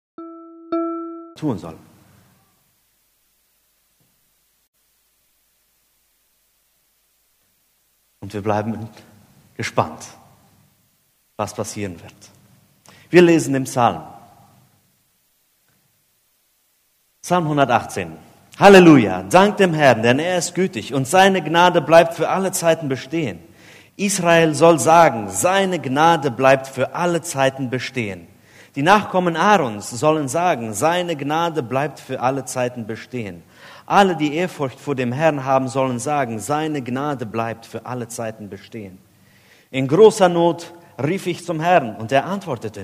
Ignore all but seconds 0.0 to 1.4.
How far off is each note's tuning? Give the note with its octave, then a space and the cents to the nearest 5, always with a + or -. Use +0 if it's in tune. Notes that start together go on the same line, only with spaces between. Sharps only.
E4 +10
E4 +20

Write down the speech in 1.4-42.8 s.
tun soll. Und wir bleiben gespannt, was passieren wird. Wir lesen im Psalm. Psalm 118. Halleluja, dank dem Herrn, denn er ist gütig und seine Gnade bleibt für alle Zeiten bestehen. Israel soll sagen, seine Gnade bleibt für alle Zeiten bestehen. Die Nachkommen Aarons sollen sagen, seine Gnade bleibt für alle Zeiten bestehen. Alle, die Ehrfurcht vor dem Herrn haben, sollen sagen, seine Gnade bleibt für alle Zeiten bestehen. In großer Not rief ich zum Herrn und er antwortete